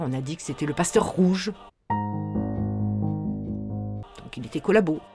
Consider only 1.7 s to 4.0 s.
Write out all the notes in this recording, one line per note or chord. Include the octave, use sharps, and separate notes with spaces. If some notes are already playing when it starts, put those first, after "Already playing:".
G#2 A#5
D#3
G#1
G#1
G#2
D#3
G#1
G#1
G#2